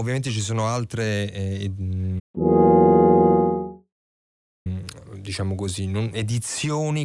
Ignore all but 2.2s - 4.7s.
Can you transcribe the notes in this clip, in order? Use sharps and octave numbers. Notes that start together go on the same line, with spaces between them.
E2 F#3 A#3 F4 G#4